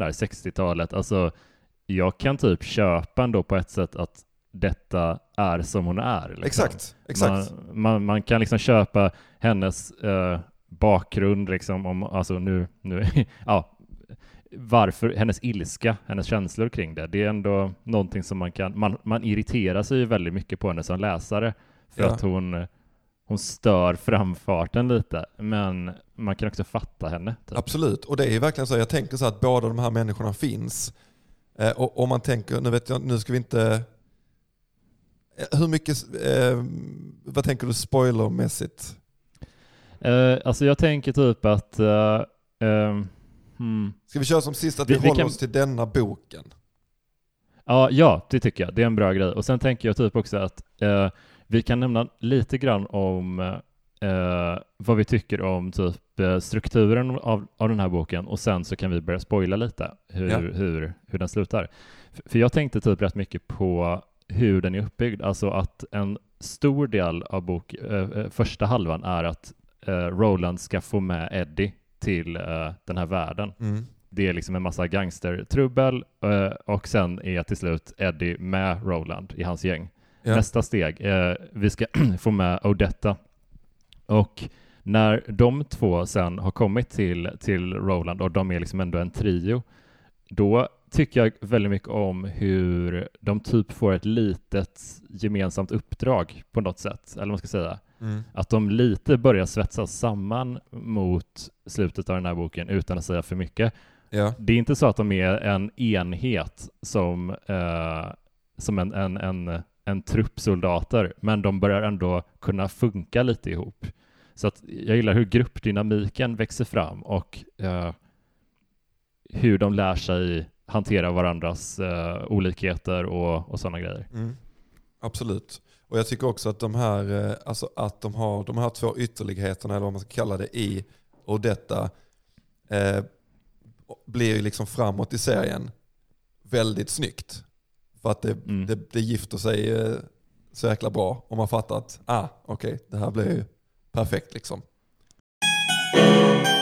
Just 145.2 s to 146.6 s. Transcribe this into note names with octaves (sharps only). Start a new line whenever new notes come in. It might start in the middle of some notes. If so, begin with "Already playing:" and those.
G#5
F#5
C#2 C#3 E3
G5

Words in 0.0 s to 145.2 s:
där, 60-talet. Alltså, jag kan typ köpa ändå på ett sätt att detta är som hon är. Liksom. Exakt, exakt. Man, man, man, kan liksom köpa hennes uh, bakgrund, liksom, om, alltså nu, nu ja, varför, hennes ilska, hennes känslor kring det. Det är ändå någonting som man kan, man, man irriterar sig väldigt mycket på henne som läsare för ja. att hon, hon stör framfarten lite, men man kan också fatta henne. Typ. Absolut, och det är verkligen så, jag tänker så att båda de här människorna finns. Eh, och om man tänker, nu vet jag, nu ska vi inte hur mycket, eh, vad tänker du spoilermässigt? Uh, alltså jag tänker typ att... Uh, uh, hmm. Ska vi köra som sist att vi, vi håller vi kan... oss till denna boken? Ja, ja, det tycker jag. Det är en bra grej. Och sen tänker jag typ också att uh, vi kan nämna lite grann om uh, vad vi tycker om typ strukturen av, av den här boken och sen så kan vi börja spoila lite hur, ja. hur, hur den slutar. För jag tänkte typ rätt mycket på hur den är uppbyggd, alltså att en stor del av bok, äh, första halvan är att äh, Roland ska få med Eddie till äh, den här världen. Mm. Det är liksom en massa gangstertrubbel och sen är till slut Eddie med Roland i hans gäng. Ja. Nästa steg, vi ska få med Odetta. Och när de två sen har kommit till, till Roland och de är liksom ändå en trio, då tycker jag väldigt mycket om hur de typ får ett litet gemensamt uppdrag på något sätt, eller vad man ska säga. Mm. Att de lite börjar svetsas samman mot slutet av den här boken utan att säga för mycket. Ja. Det är inte så att de är en enhet som, eh, som en, en, en, en trupp soldater, men de börjar ändå kunna funka lite ihop. Så att jag gillar hur gruppdynamiken växer fram och eh, hur de lär sig hantera varandras eh, olikheter och, och sådana grejer. Mm. Absolut. Och jag tycker också att de här, eh, alltså att de har de här två ytterligheterna, eller vad man ska kalla det, i och detta eh, blir liksom framåt i serien väldigt snyggt. För att det, mm. det, det gifter sig eh, så jäkla bra om man fattar att ah, okej, okay, det här blir ju perfekt liksom.